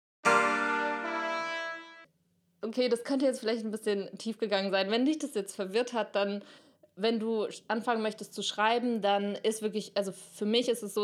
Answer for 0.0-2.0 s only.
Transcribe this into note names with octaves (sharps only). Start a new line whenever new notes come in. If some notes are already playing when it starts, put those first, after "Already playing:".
G3 A#3 D4 F4
E4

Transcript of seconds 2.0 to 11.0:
okay, das könnte jetzt vielleicht ein bisschen tief gegangen sein. Wenn dich das jetzt verwirrt hat, dann wenn du anfangen möchtest zu schreiben, dann ist wirklich, also für mich ist es so,